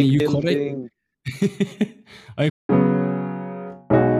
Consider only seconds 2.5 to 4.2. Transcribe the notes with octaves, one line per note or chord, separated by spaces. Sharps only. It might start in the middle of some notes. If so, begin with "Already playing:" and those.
C#3 F#3 B3
B1 B2 G#3 D#4 F#4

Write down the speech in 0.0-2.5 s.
big you correct. I